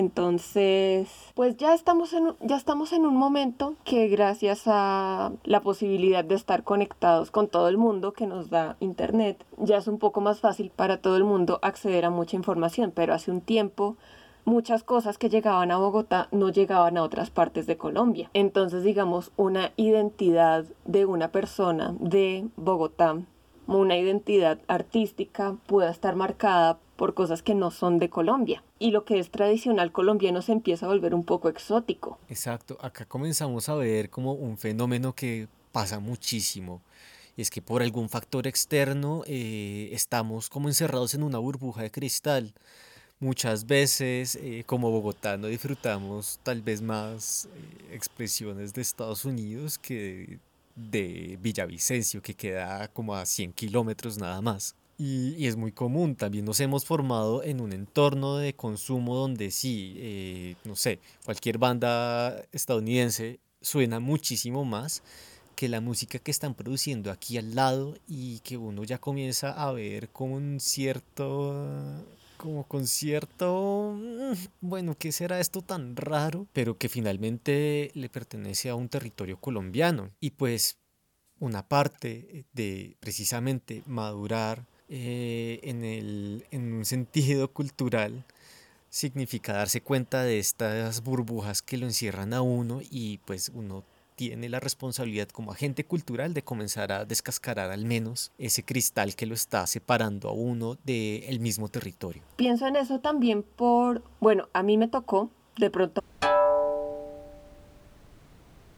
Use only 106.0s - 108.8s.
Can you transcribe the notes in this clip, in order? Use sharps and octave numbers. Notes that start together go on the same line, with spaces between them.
D4 G4 A4 G#5 B5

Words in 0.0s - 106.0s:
entonces pues ya estamos en, ya estamos en un momento que gracias a la posibilidad de estar conectados con todo el mundo que nos da Internet, ya es un poco más fácil para todo el mundo acceder a mucha información, pero hace un tiempo muchas cosas que llegaban a Bogotá no llegaban a otras partes de Colombia. Entonces, digamos, una identidad de una persona de Bogotá, una identidad artística, pueda estar marcada por cosas que no son de Colombia. Y lo que es tradicional colombiano se empieza a volver un poco exótico. Exacto, acá comenzamos a ver como un fenómeno que pasa muchísimo. Y es que por algún factor externo eh, estamos como encerrados en una burbuja de cristal muchas veces eh, como bogotano disfrutamos tal vez más eh, expresiones de Estados Unidos que de, Villavicencio, que queda como a 100 kilómetros nada más. Y, es muy común, también nos hemos formado en un entorno de consumo donde sí, eh, no sé, cualquier banda estadounidense suena muchísimo más que la música que están produciendo aquí al lado y que uno ya comienza a ver con cierto como concierto, mm, bueno, ¿qué será esto tan raro? Pero que finalmente le pertenece a un territorio colombiano. Y pues una parte de precisamente madurar eh, en, el, en un sentido cultural significa darse cuenta de estas burbujas que lo encierran a uno y pues uno tiene la responsabilidad como agente cultural de comenzar a descascarar al menos ese cristal que lo está separando a uno del mismo territorio. Pienso en eso también por, bueno, a mí me tocó, de pronto